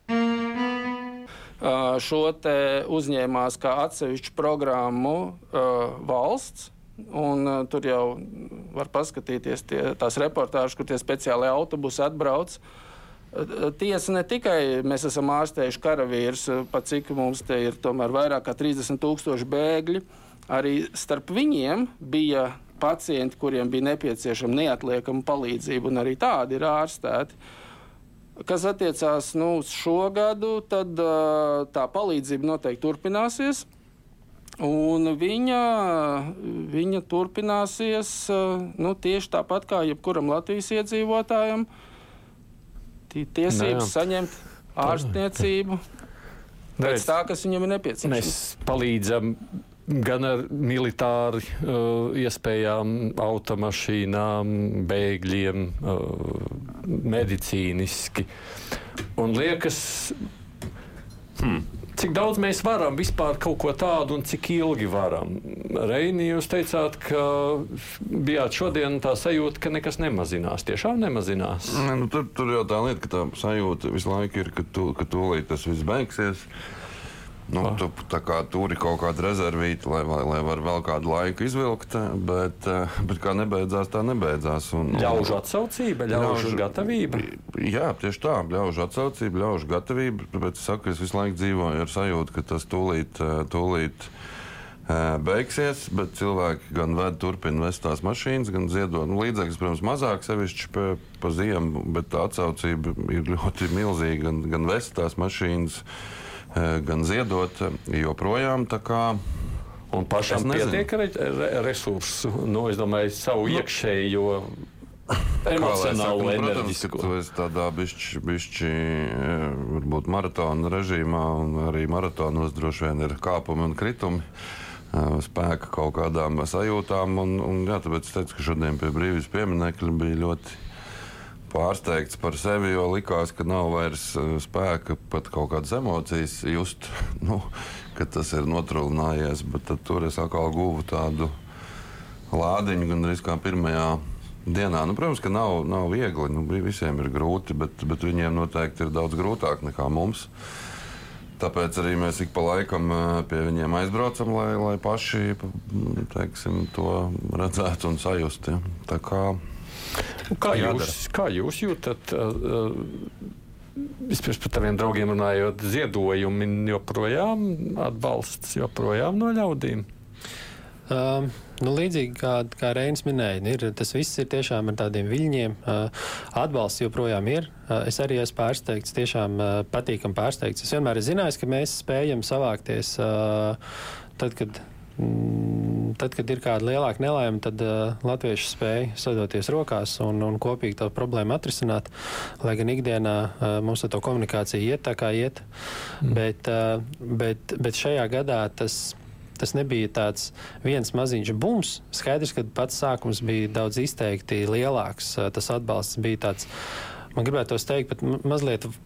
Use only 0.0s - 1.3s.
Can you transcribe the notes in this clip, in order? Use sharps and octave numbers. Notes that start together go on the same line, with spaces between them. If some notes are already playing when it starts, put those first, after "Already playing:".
A#3
B3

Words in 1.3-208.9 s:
Uh, šo uzņēmās kā atsevišķu programmu uh, valsts. Un, uh, tur jau var paskatīties tie, tās reportāžas, kur tie speciālie autobusi atbrauc. Uh, Tiesa ne tikai mēs esam ārstējuši karavīrus, pat cik mums te ir tomēr vairāk kā 30 tūkstoši bēgļu, arī starp viņiem bija pacienti, kuriem bija nepieciešama neatliekama palīdzība, un arī tādi ir ārstēti. Kas attiecās nu, uz šo gadu, tad tā palīdzība noteikti turpināsies. Un viņa, viņa turpināsies nu, tieši tāpat kā jebkuram Latvijas iedzīvotājam. Tiesības Nē, saņemt ārstniecību pēc tā, kas viņam ir nepieciešams. Mēs palīdzam gan ar militāru uh, iespējām, automašīnām, bēgļiem, uh, medicīniski. Un liekas, hmm, Cik daudz mēs varam vispār kaut ko tādu un cik ilgi varam? Reini, jūs teicāt, ka bijāt šodien tā sajūta, ka nekas nemazinās. Tiešām nemazinās. Ne, nu, tur, tur jau tā lieta, ka tā sajūta visu laiku ir, ka, tu, ka tūlīt tas viss beigsies. Nu, ah. tu tā kā tur ir kaut kāda rezervīta, lai, lai, lai var vēl kādu laiku izvilkt, bet, eh, bet kā nebeidzās, tā nebeidzās. Un, ļaužu atsaucība, ļaužu, ļaužu gatavība. Jā, tieši tā, ļaužu atsaucība, ļaužu gatavība. Bet es saku, es visu laiku dzīvoju ar sajūtu, ka tas tūlīt, eh, tūlīt eh, beigsies, bet cilvēki gan ved, turpina vest tās mašīnas, gan ziedot nu, līdzekļus, protams, mazāk, sevišķi pa, pa ziemu, bet tā atsaucība ir ļoti milzīga, gan, gan vest tās mašīnas. Eh, gan ziedot, joprojām. Un pašam pietiek re, re, resursu, nu, es domāju, savu nu, iekšējo emocionālo nu, enerģiju. Tu esi tādā bišķi, bišķi, varbūt maratona režīmā, un arī maratonos droši vien ir kāpumi un kritumi spēka kaut kādām sajūtām. Un, un, jā, tāpēc es teicu, ka šodien pie brīvības pieminiekļa bija ļoti pārsteigts par sevi, jo likās, ka nav vairs eh, spēka pat kaut kādas emocijas just, nu, ka tas ir notrūlinājies. Bet tur es atkal guvu tādu lādiņu, gan arī kā pirmajā dienā. Nu, protams, ka nav, nav viegli. Nu, visiem ir grūti, bet, bet viņiem noteikti ir daudz grūtāk nekā mums. Tāpēc arī mēs ik pa laikam eh, pie viņiem aizbraucam, lai, lai paši teiksim, to redzētu un sajustu. Ja. Tā kā Kā jūs, kā jūs jūtat? Vispirms par taviem draugiem runājot, ziedojumi joprojām atbalsts joprojām no ļaudīm. Um, nu, līdzīgi kā, kā Reinis minēja, ir, tas viss ir tiešām ar tādiem viļņiem. Uh, atbalsts joprojām ir. Uh, es arī esmu pārsteigts, tiešām uh, patīkami pārsteigts. Es vienmēr esmu zinājis, ka mēs spējam savākties tad, kad. Mm, tad, kad ir kāda lielāka nelaime, tad uh, latvieši spēj sadoties rokās un, un kopīgi to problēmu atrisināt. Lai gan ikdienā uh, mums ar to komunikācija iet tā kā iet, mm. bet, uh, bet, bet šajā gadā tas. Tas nebija tāds viens maziņš bums. Skaidrs, ka pats sākums bija daudz izteikti lielāks. Tas atbalsts bija tāds, man gribētu teikt, pat mazliet